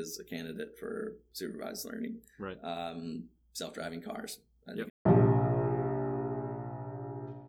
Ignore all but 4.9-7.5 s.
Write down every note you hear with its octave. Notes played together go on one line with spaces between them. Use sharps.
A#1 C3 F3